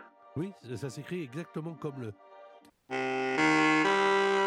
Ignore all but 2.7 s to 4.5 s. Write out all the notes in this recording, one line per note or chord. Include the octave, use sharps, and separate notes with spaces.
C3
D#3
G3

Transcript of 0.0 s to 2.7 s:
Oui, ça s'écrit exactement comme le